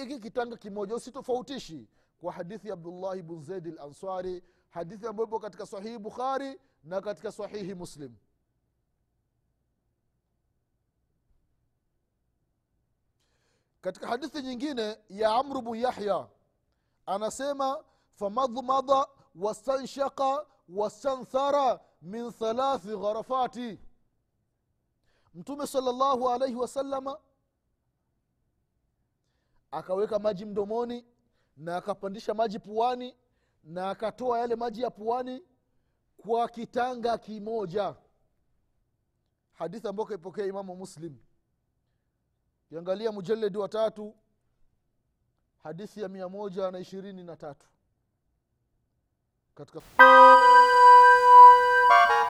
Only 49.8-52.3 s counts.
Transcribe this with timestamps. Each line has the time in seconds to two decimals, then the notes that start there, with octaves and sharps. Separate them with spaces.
49.99 C4 C5 B5 D#6 G6
50.41 B4
51.90 D5 F5 C#6
52.09 A#4 G#5 A#5